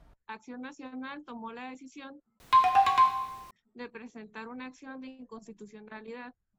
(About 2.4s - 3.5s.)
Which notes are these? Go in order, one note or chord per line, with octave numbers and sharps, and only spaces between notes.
C6
F#5
G5
C#6
C6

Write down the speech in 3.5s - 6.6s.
de presentar una acción de inconstitucionalidad